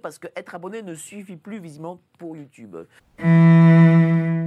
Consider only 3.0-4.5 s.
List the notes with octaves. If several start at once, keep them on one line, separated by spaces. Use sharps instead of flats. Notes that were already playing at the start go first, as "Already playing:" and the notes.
E3